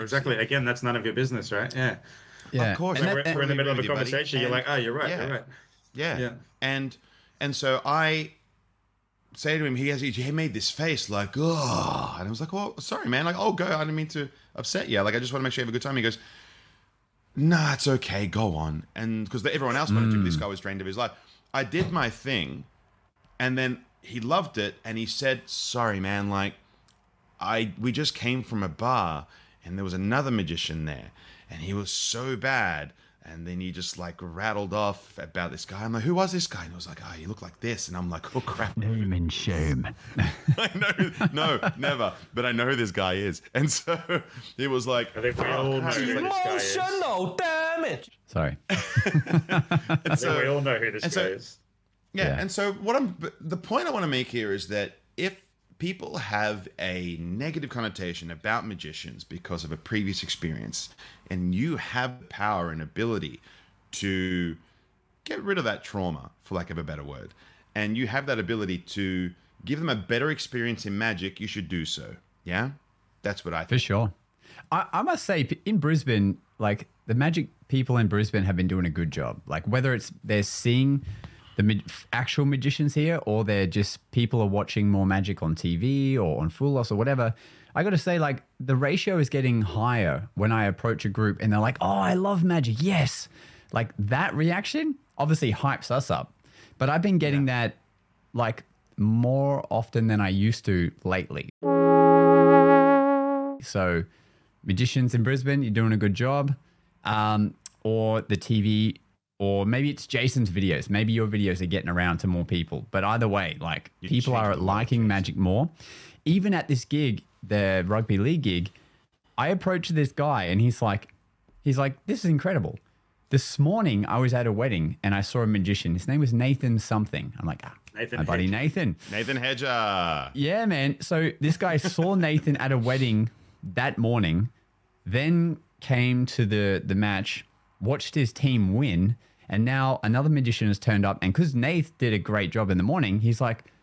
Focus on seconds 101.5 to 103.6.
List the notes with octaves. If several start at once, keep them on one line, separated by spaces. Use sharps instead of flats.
E3 C#4 G#4